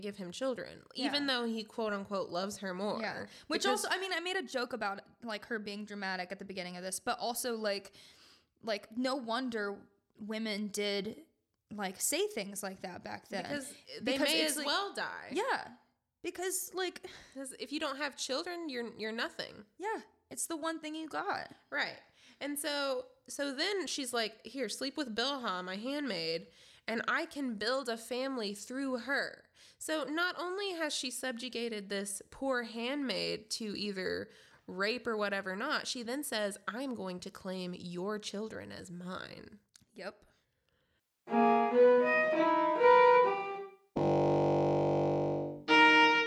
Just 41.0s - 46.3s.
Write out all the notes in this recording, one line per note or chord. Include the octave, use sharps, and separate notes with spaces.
A#3 G#4
B3 B4
D#5
D#4 E4
A#4 B4
G4
G1
D#4 A#4